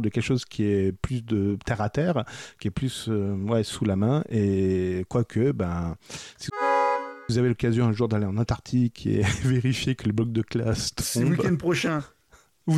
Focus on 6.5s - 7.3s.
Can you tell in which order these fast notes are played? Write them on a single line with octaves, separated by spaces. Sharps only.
G#4 B4 C#4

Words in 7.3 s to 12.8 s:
vous avez l'occasion un jour d'aller en Antarctique et vérifier que le bloc de classe C'est le tombe, week-end prochain. vous